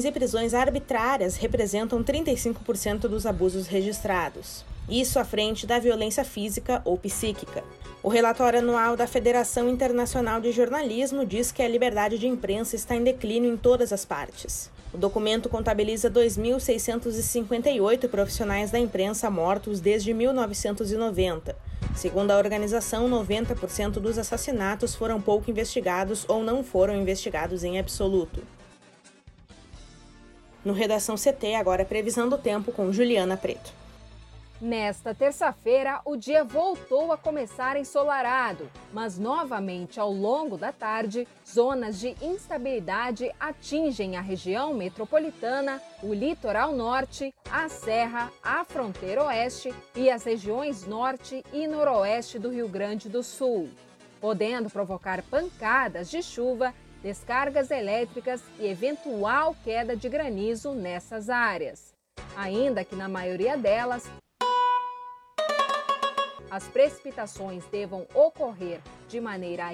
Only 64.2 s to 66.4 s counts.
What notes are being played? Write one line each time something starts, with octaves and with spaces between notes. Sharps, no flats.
B4
D#5
D5
C#5
C#5
D5
C#5
C#5
C#5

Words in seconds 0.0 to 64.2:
e prisões arbitrárias representam 35% dos abusos registrados. Isso à frente da violência física ou psíquica. O relatório anual da Federação Internacional de Jornalismo diz que a liberdade de imprensa está em declínio em todas as partes. O documento contabiliza 2.658 profissionais da imprensa mortos desde 1990. Segundo a organização, 90% dos assassinatos foram pouco investigados ou não foram investigados em absoluto. No Redação CT, agora previsão do tempo com Juliana Preto. Nesta terça-feira, o dia voltou a começar ensolarado, mas novamente ao longo da tarde, zonas de instabilidade atingem a região metropolitana, o litoral norte, a serra, a fronteira oeste e as regiões norte e noroeste do Rio Grande do Sul, podendo provocar pancadas de chuva, descargas elétricas e eventual queda de granizo nessas áreas ainda que na maioria delas